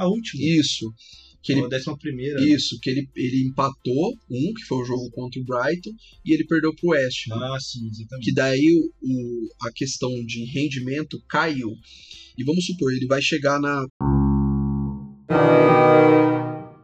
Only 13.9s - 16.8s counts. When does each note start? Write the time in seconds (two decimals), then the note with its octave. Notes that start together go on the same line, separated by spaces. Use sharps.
14.01 C#2
15.30 B2 D#3 E3 D4
15.68 G4